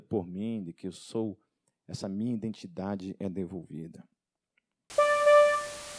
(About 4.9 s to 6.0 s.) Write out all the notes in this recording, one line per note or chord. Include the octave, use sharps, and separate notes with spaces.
D5
D5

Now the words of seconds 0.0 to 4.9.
por mim, de que eu sou, essa minha identidade é devolvida.